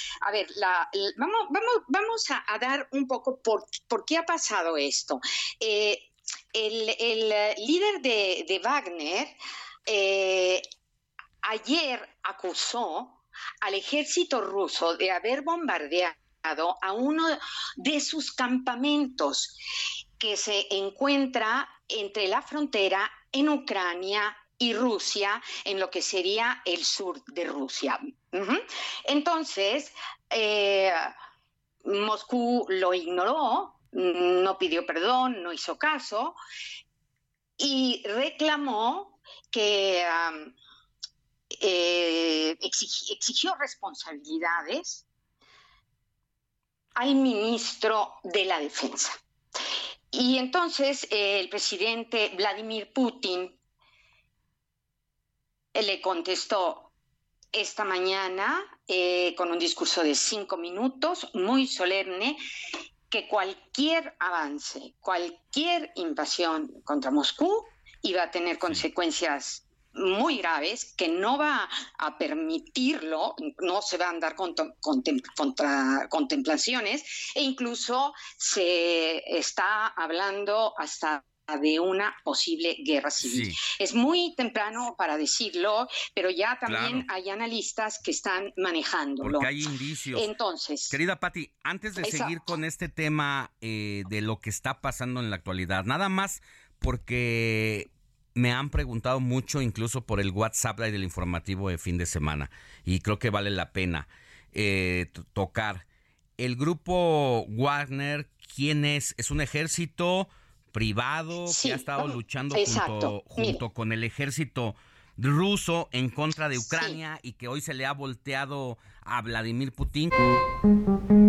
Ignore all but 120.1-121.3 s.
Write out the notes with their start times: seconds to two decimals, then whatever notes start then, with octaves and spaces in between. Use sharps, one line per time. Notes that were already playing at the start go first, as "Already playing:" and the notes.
Already playing: C5
120.18 B2
120.64 G#3
120.87 G3
121.10 G#3